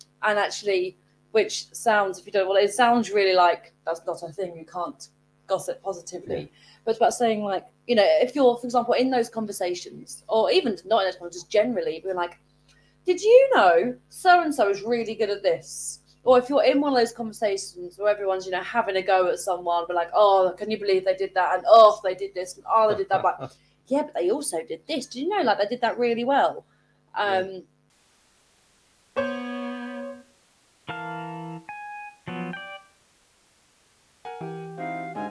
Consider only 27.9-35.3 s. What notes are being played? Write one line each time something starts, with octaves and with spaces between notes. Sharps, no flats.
B3 C5 C#5 G6
E3 A#4 F5 A5 F6
G#5
F3 F#3 B3
D5 G5
A#4 F#5 G#5
E3 G4
C4 D#4 E4 F#4 F5
G#2 D3 D#3 D#4 F5 G#5